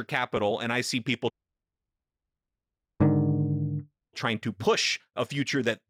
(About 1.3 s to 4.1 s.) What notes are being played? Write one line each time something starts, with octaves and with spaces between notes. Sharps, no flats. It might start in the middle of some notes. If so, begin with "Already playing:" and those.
G#2 D3 D#3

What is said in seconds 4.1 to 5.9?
trying to push a future that